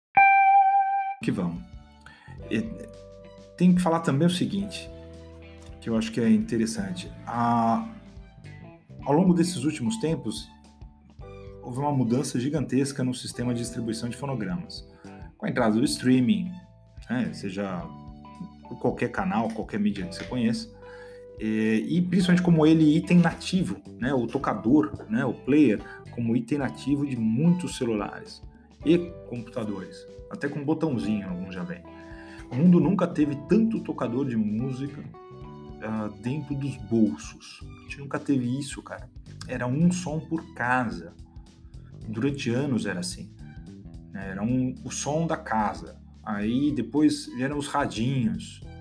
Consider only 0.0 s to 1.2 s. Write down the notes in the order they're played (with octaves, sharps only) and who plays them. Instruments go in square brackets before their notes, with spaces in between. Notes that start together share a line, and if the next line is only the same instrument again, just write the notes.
[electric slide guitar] G5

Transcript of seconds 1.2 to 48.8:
que vamos. Tem que falar também o seguinte, que eu acho que é interessante. A, ao longo desses últimos tempos, houve uma mudança gigantesca no sistema de distribuição de fonogramas. Com a entrada do streaming, né, seja qualquer canal, qualquer mídia que você conheça, é, e principalmente como ele item nativo, né, o tocador, né, o player, como item nativo de muitos celulares e computadores, até com botãozinho alguns já vem. O mundo nunca teve tanto tocador de música uh, dentro dos bolsos. A gente nunca teve isso, cara. Era um som por casa. Durante anos era assim. Né? Era um, o som da casa. Aí depois vieram os radinhos,